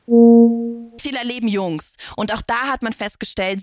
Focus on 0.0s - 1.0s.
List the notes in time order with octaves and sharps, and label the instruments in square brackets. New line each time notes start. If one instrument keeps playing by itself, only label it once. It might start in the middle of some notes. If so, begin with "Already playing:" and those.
[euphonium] A#3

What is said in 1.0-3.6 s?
viel erleben Jungs? Und auch da hat man festgestellt,